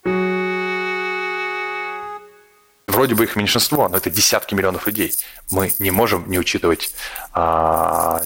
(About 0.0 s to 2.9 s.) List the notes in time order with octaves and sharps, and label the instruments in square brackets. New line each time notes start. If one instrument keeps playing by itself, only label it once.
[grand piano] F#3 [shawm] F#4 [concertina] G#4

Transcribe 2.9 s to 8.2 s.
вроде бы их меньшинство, но это десятки миллионов людей. Мы не можем не учитывать а,